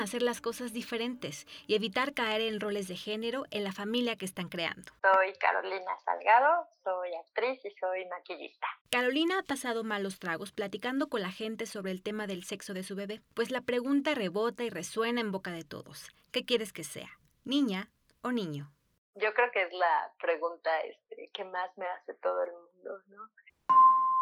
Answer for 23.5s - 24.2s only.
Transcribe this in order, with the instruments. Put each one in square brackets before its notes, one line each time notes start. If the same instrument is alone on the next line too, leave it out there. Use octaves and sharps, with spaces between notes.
[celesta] C6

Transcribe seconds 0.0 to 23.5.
hacer las cosas diferentes y evitar caer en roles de género en la familia que están creando. Soy Carolina Salgado, soy actriz y soy maquillista. Carolina ha pasado malos tragos platicando con la gente sobre el tema del sexo de su bebé, pues la pregunta rebota y resuena en boca de todos. ¿Qué quieres que sea? ¿Niña o niño? Yo creo que es la pregunta este, que más me hace todo el mundo, ¿no?